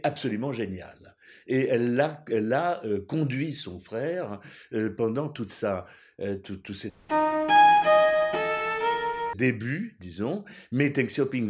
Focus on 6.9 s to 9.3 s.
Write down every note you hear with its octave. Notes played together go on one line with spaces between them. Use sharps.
D#4
G#5
D#5
A4
A#4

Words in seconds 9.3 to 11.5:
débuts, disons. Mais Deng Xiaoping